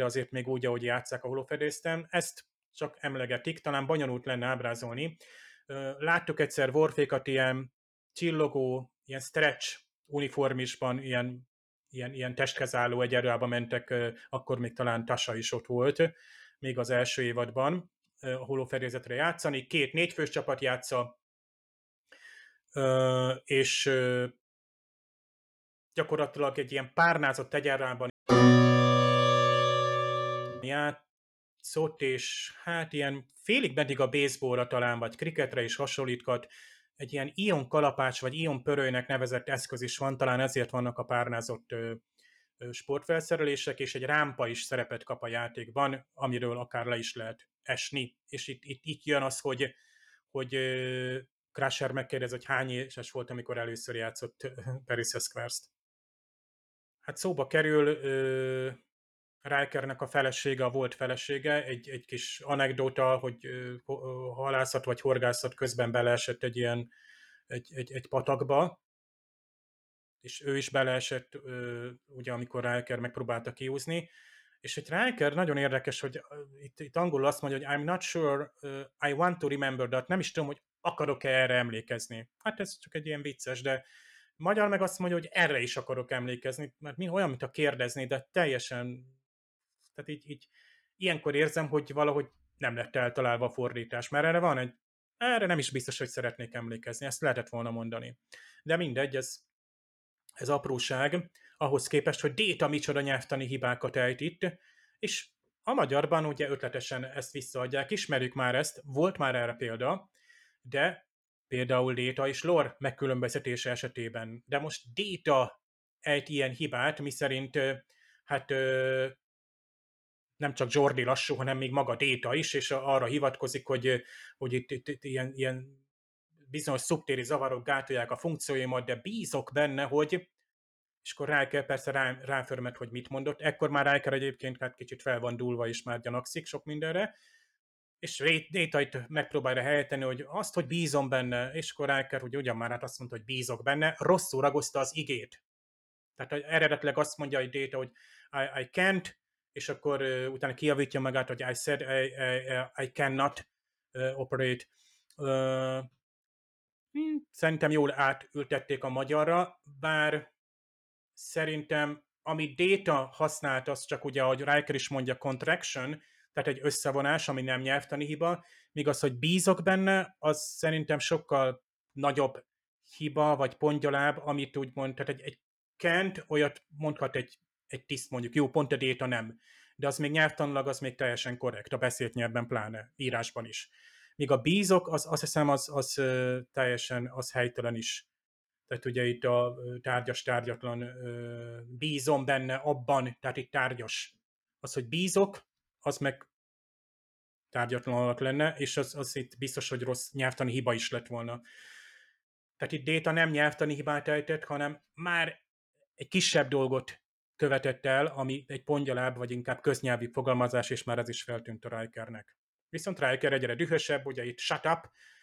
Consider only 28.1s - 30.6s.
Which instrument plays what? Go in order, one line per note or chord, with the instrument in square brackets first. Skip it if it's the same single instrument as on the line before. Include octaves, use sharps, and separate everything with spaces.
[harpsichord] B2 [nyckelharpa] C#5 D5